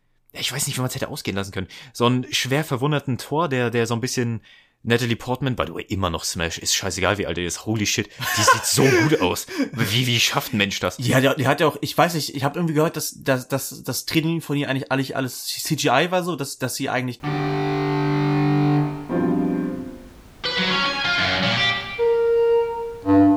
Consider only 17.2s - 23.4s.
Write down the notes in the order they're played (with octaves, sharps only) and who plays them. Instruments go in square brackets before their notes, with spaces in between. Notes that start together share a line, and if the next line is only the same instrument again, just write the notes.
[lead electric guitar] D3 G4
[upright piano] G2 B2 F3 C4 F4 F#4
[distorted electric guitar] B4
F#3
C#4
G#5
F4
F#2
A#2
G4
[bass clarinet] A#4
G2